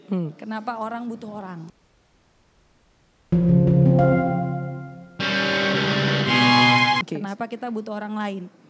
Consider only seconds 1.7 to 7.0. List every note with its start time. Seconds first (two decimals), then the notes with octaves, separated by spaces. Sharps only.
3.32 F3
3.49 C#3
3.67 F3
3.86 C4
3.99 F5
5.20 G3 C#4
5.74 C#2 G3
6.27 B2 G#5 C6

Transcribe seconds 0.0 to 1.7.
Hmm. Kenapa orang butuh orang?